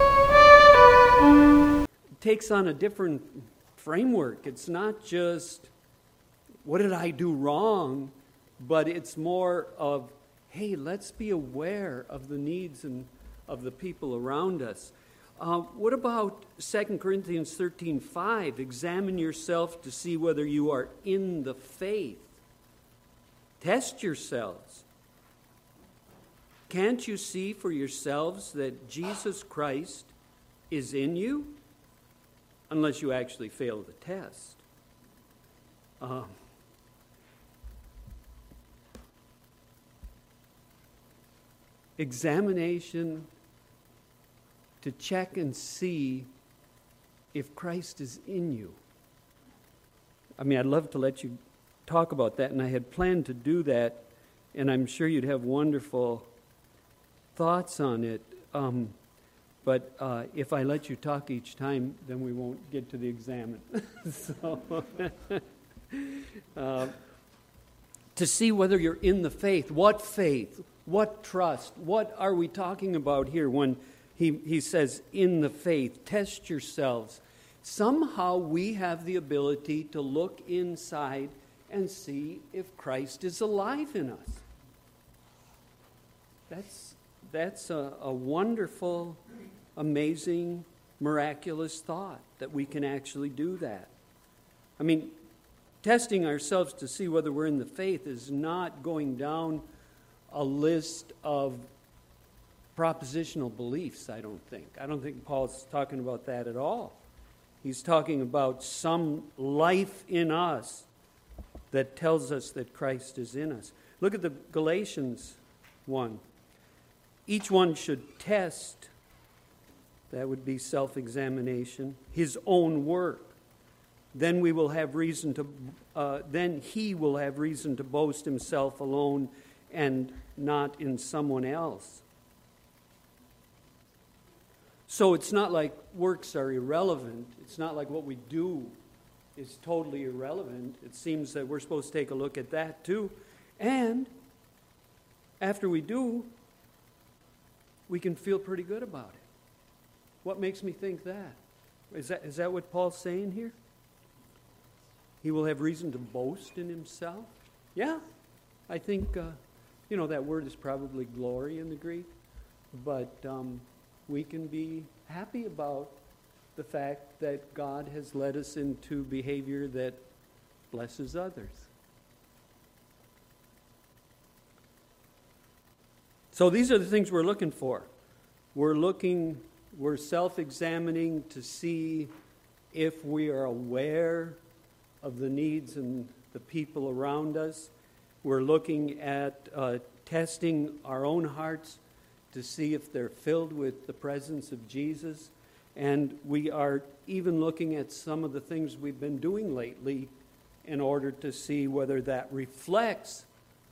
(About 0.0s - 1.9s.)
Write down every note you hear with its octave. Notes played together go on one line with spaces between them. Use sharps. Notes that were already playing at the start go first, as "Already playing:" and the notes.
Already playing: C#5
D5
B4
D4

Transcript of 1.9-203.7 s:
takes on a different framework. It's not just, what did I do wrong? But it's more of, hey, let's be aware of the needs and of the people around us. Uh, what about 2 Corinthians 13 5? Examine yourself to see whether you are in the faith. Test yourselves. Can't you see for yourselves that Jesus Christ is in you? Unless you actually fail the test. Um, examination to check and see if Christ is in you. I mean, I'd love to let you talk about that, and I had planned to do that, and I'm sure you'd have wonderful thoughts on it. Um, but uh, if I let you talk each time, then we won't get to the examen. so, uh, to see whether you're in the faith, what faith, what trust, what are we talking about here when he, he says, in the faith, test yourselves. Somehow we have the ability to look inside and see if Christ is alive in us. That's, that's a, a wonderful, amazing, miraculous thought that we can actually do that. I mean, testing ourselves to see whether we're in the faith is not going down a list of propositional beliefs, I don't think. I don't think Paul's talking about that at all. He's talking about some life in us that tells us that Christ is in us. Look at the Galatians 1. Each one should test, that would be self examination, his own work. Then we will have reason to, uh, then he will have reason to boast himself alone and not in someone else. So it's not like works are irrelevant. It's not like what we do is totally irrelevant. It seems that we're supposed to take a look at that too. And after we do, we can feel pretty good about it. What makes me think that? Is that, is that what Paul's saying here? He will have reason to boast in himself? Yeah, I think, uh, you know, that word is probably glory in the Greek, but um, we can be happy about the fact that God has led us into behavior that blesses others. So these are the things we're looking for. We're looking, we're self examining to see if we are aware of the needs and the people around us. We're looking at uh, testing our own hearts to see if they're filled with the presence of Jesus. And we are even looking at some of the things we've been doing lately in order to see whether that reflects